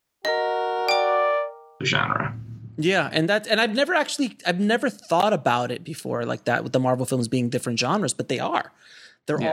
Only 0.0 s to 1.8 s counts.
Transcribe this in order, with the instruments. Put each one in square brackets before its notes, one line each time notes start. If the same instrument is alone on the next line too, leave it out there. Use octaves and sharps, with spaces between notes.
[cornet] F#4 [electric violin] A#4 [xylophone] D#5
[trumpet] D5 [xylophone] G5 D6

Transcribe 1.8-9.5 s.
a genre? Yeah, and that and I've never actually I've never thought about it before like that with the Marvel films being different genres, but they are. They're Yeah.